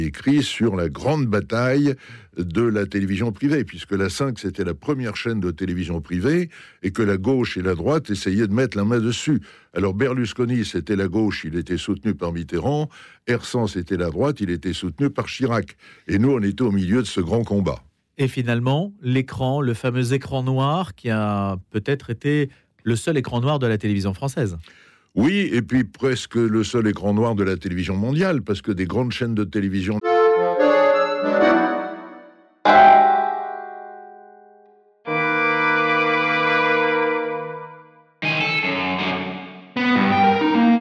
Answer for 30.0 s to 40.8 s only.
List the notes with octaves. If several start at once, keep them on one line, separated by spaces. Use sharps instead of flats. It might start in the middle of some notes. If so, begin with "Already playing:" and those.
F4 A4
F3
D4 G#4 C#5
E6
F#3 G#3 B3 D4
B3 D#4 E4 F#4 D5 F#5
G#3 F#4 G4 E5
D#3 A#3 B4 D6
D#3 G#5
A4
F#2
F#2 D3
B3
G2
G5
A#4
D#4
A#3